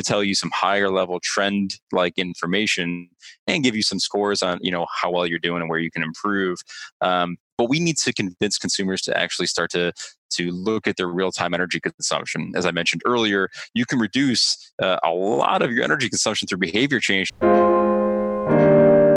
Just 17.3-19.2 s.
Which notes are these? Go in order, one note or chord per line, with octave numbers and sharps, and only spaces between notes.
G#3 C4 F4
D#3 G3 A#3 D4